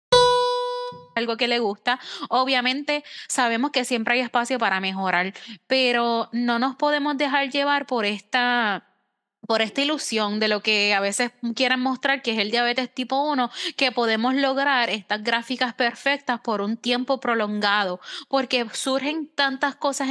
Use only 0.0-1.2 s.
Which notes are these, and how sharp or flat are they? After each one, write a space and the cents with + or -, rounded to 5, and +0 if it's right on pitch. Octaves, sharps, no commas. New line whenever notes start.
B4 -5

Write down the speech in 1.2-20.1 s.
algo que le gusta. Obviamente sabemos que siempre hay espacio para mejorar pero no nos podemos dejar llevar por esta por esta ilusión de lo que a veces quieren mostrar que es el diabetes tipo 1, que podemos lograr estas gráficas perfectas por un tiempo prolongado, porque surgen tantas cosas